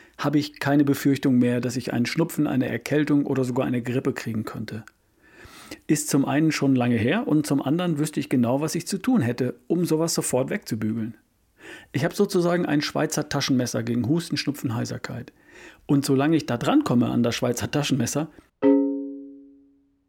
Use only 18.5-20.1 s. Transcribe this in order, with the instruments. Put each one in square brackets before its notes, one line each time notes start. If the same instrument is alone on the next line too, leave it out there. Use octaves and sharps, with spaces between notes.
[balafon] C#4 G#4 C5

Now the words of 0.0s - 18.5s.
habe ich keine Befürchtung mehr, dass ich einen Schnupfen, eine Erkältung oder sogar eine Grippe kriegen könnte. Ist zum einen schon lange her und zum anderen wüsste ich genau, was ich zu tun hätte, um sowas sofort wegzubügeln. Ich habe sozusagen ein Schweizer Taschenmesser gegen Husten, Schnupfen, Heiserkeit. Und solange ich da drankomme an das Schweizer Taschenmesser,